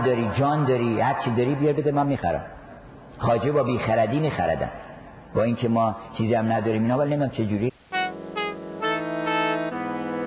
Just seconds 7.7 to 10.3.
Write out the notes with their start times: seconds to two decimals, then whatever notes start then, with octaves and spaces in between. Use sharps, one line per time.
7.92 F#2 E3 G#3 F#4
8.36 G#4
8.81 E3 A3 D#4 A4
9.26 A4
9.71 G#2 E3 B3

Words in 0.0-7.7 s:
داری جان داری هر چی داری بیا بده من می‌خرم. خاجه با بیخردی میخردن با اینکه ما چیزی هم نداریم اینا ولی نمی‌دونم چه جوریه